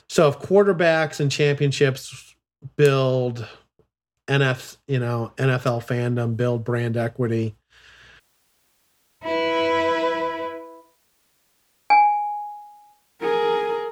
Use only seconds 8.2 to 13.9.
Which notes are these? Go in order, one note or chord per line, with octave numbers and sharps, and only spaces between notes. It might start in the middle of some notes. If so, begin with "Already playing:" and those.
E4 B4
G#5
G#4 A#4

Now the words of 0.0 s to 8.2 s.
So if quarterbacks and championships build NF, you know, NFL fandom, build brand equity.